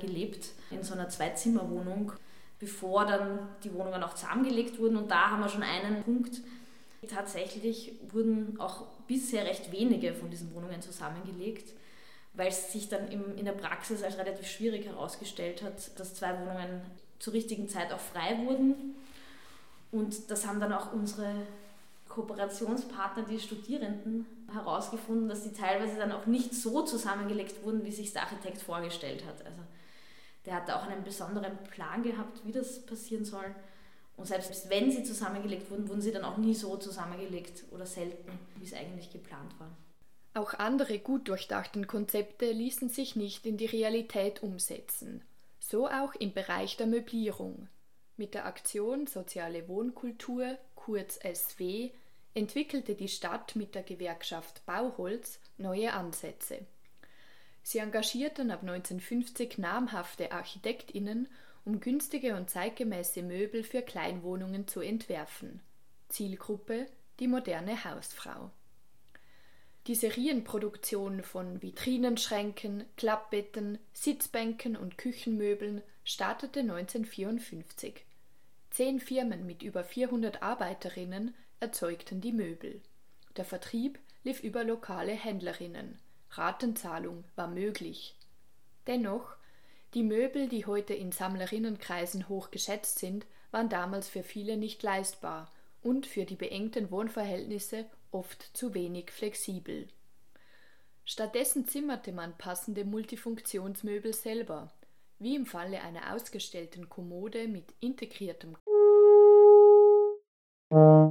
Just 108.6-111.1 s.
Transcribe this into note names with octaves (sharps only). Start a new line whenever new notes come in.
G#4
D#3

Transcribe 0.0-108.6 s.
gelebt in so einer Zwei-Zimmer-Wohnung, bevor dann die Wohnungen auch zusammengelegt wurden. Und da haben wir schon einen Punkt, Tatsächlich wurden auch bisher recht wenige von diesen Wohnungen zusammengelegt, weil es sich dann im, in der Praxis als relativ schwierig herausgestellt hat, dass zwei Wohnungen zur richtigen Zeit auch frei wurden. Und das haben dann auch unsere Kooperationspartner, die Studierenden, herausgefunden, dass die teilweise dann auch nicht so zusammengelegt wurden, wie sich der Architekt vorgestellt hat. Also der hat auch einen besonderen Plan gehabt, wie das passieren soll. Und selbst wenn sie zusammengelegt wurden, wurden sie dann auch nie so zusammengelegt oder selten, wie es eigentlich geplant war. Auch andere gut durchdachten Konzepte ließen sich nicht in die Realität umsetzen. So auch im Bereich der Möblierung. Mit der Aktion Soziale Wohnkultur, kurz SW, entwickelte die Stadt mit der Gewerkschaft Bauholz neue Ansätze. Sie engagierten ab 1950 namhafte Architektinnen um günstige und zeitgemäße Möbel für Kleinwohnungen zu entwerfen. Zielgruppe die moderne Hausfrau. Die Serienproduktion von Vitrinenschränken, Klappbetten, Sitzbänken und Küchenmöbeln startete 1954. Zehn Firmen mit über 400 Arbeiterinnen erzeugten die Möbel. Der Vertrieb lief über lokale Händlerinnen. Ratenzahlung war möglich. Dennoch die Möbel, die heute in Sammlerinnenkreisen hoch geschätzt sind, waren damals für viele nicht leistbar und für die beengten Wohnverhältnisse oft zu wenig flexibel. Stattdessen zimmerte man passende Multifunktionsmöbel selber, wie im Falle einer ausgestellten Kommode mit integriertem